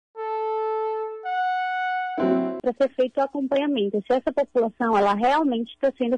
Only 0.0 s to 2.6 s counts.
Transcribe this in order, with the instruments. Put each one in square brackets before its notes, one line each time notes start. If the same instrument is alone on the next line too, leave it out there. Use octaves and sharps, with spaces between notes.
[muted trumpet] A4
F#5
[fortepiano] F#3 C4 E4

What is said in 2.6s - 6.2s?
para ser feito o acompanhamento, se essa população, ela realmente está sendo